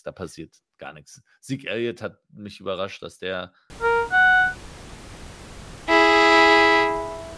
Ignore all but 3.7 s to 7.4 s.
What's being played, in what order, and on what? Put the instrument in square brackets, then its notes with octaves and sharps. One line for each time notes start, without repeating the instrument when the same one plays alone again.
[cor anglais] A#4
F#5
[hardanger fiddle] E4 G#4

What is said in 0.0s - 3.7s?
Da passiert gar nichts. Sieg Elliott hat mich überrascht, dass der